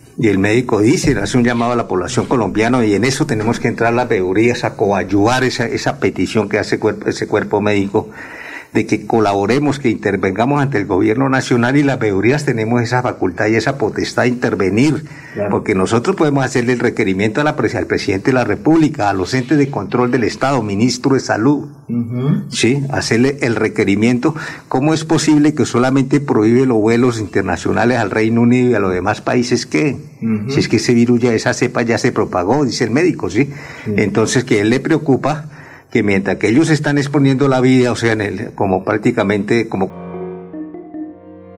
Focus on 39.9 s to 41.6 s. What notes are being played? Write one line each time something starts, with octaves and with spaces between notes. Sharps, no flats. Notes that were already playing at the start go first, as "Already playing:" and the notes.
Already playing: F2 C#3 F#3 A#3
F#4
D#4
F4
F#2 F3 A#3 D#4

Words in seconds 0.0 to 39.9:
Y el médico dice, hace un llamado a la población colombiana y en eso tenemos que entrar las veedurías a coayuvar esa, esa petición que hace ese cuerpo médico de que colaboremos, que intervengamos ante el gobierno nacional y las veedurías tenemos esa facultad y esa potestad de intervenir, porque nosotros podemos hacerle el requerimiento a la, al presidente de la República, a los entes de control del Estado, ministro de Salud, sí, hacerle el requerimiento. ¿Cómo es posible que solamente prohíbe los vuelos internacionales al Reino Unido y a los demás países que? Si es que ese virus ya, esa cepa ya se propagó, dice el médico, ¿sí? Entonces, que él le preocupa que mientras que ellos están exponiendo la vida, o sea, en el, como prácticamente como